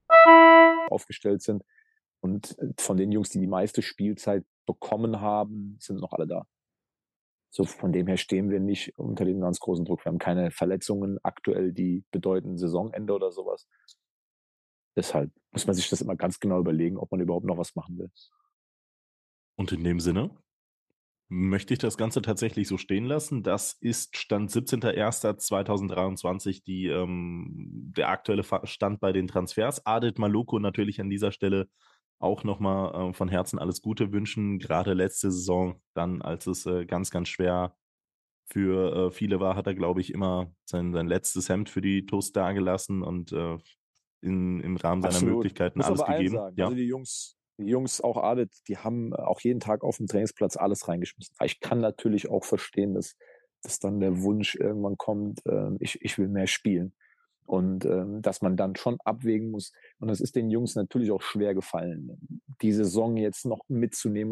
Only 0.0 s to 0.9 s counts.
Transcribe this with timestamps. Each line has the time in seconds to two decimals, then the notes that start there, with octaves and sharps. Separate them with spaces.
0.11 E5
0.26 E4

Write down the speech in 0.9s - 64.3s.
aufgestellt sind. Und von den Jungs, die die meiste Spielzeit bekommen haben, sind noch alle da. So von dem her stehen wir nicht unter dem ganz großen Druck. Wir haben keine Verletzungen aktuell, die bedeuten Saisonende oder sowas. Deshalb muss man sich das immer ganz genau überlegen, ob man überhaupt noch was machen will. Und in dem Sinne möchte ich das Ganze tatsächlich so stehen lassen. Das ist Stand 17.01.2023 die ähm, der aktuelle Stand bei den Transfers. Adit Maluko natürlich an dieser Stelle auch nochmal äh, von Herzen alles Gute wünschen. Gerade letzte Saison, dann als es äh, ganz, ganz schwer für äh, viele war, hat er, glaube ich, immer sein, sein letztes Hemd für die Toast dagelassen und äh, in, im Rahmen seiner Absolut. Möglichkeiten Muss alles gegeben. Ja. Also die Jungs, die Jungs auch Adet, die haben auch jeden Tag auf dem Trainingsplatz alles reingeschmissen. Ich kann natürlich auch verstehen, dass, dass dann der Wunsch irgendwann kommt, äh, ich, ich will mehr spielen. Und ähm, dass man dann schon abwägen muss. Und das ist den Jungs natürlich auch schwer gefallen, die Saison jetzt noch mitzunehmen